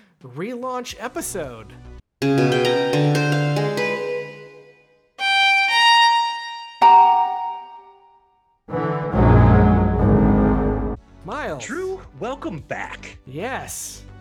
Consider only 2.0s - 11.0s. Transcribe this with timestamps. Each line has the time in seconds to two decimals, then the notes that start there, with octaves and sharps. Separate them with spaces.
2.22 C#3
2.38 B2
2.52 G5
2.65 A#5
2.93 D3
3.15 C5
3.32 F5
3.56 G#3
3.77 B4
5.20 G5
5.70 A#5
6.81 G4 F#5 G5 A#5
8.72 D3 E3
9.13 A#1 F#2 F#3 G#3
9.98 G#1 D2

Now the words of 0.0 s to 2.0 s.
relaunch episode.